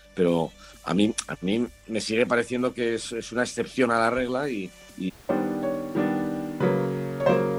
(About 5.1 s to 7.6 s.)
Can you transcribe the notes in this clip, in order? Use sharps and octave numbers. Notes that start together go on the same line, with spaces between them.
D#3 G3 B3 D4 C5
C#5
D#3 G3 B3 D4
C#3 F#3 A#3 B4
C#5
C#3 F#3 A#3 C5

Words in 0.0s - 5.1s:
Pero a mí, a mí me sigue pareciendo que es, una excepción a la regla y,